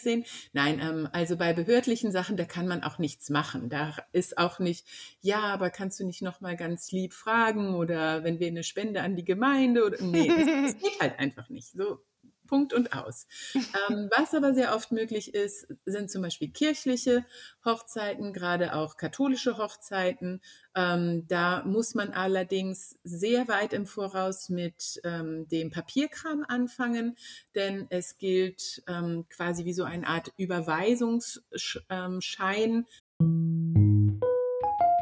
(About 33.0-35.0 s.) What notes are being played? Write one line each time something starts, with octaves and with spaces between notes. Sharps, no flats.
E3
G#2
B4
G#5
F5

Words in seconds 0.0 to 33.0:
sehen. Nein, ähm, also bei behördlichen Sachen, da kann man auch nichts machen. Da ist auch nicht, ja, aber kannst du nicht noch mal ganz lieb fragen oder wenn wir eine Spende an die Gemeinde oder nee, das, das geht halt einfach nicht. So Punkt und aus. Ähm, was aber sehr oft möglich ist, sind zum Beispiel kirchliche Hochzeiten, gerade auch katholische Hochzeiten. Ähm, da muss man allerdings sehr weit im Voraus mit ähm, dem Papierkram anfangen, denn es gilt ähm, quasi wie so eine Art Überweisungsschein